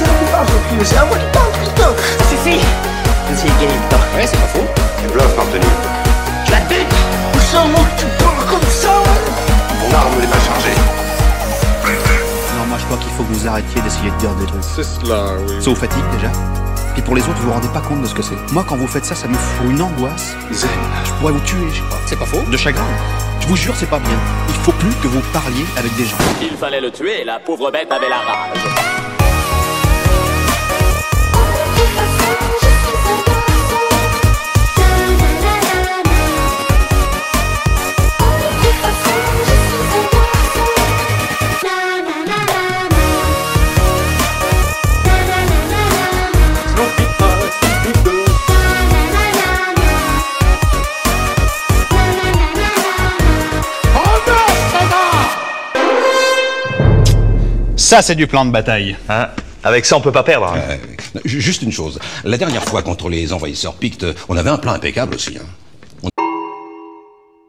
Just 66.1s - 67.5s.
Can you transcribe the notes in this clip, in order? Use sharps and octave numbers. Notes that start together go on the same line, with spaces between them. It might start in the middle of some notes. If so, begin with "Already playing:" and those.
E4 G#4 G5 A#5 B5 C#6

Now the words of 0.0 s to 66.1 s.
c'est à moi que tu parles, c'est à moi que tu parles, putain. Ça suffit suis gagné le temps. Ouais, c'est pas faux. Tu bluffes, Martini. Je la bute C'est à moi que tu parles comme ça Mon arme n'est pas chargée. Non, moi je crois qu'il faut que vous arrêtiez d'essayer de dire des trucs. C'est cela, oui. Ça vous fatigue déjà Puis pour les autres, vous vous rendez pas compte de ce que c'est. Moi, quand vous faites ça, ça me fout une angoisse. Zen. Je pourrais vous tuer, je sais pas. C'est pas faux. De chagrin. Je vous jure, c'est pas bien. Il faut plus que vous parliez avec des gens. Il fallait le tuer, la pauvre bête avait la rage. Ça, c'est du plan de bataille. Hein? Avec ça, on peut pas perdre. hein. Euh, ju- juste une chose. La dernière fois contre les envahisseurs pictes, on avait un plan impeccable aussi. hein. On